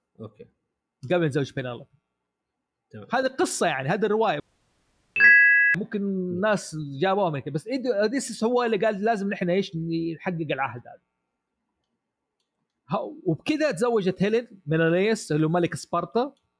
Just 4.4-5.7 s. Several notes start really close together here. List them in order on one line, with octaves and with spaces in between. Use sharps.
E7 G#6 B6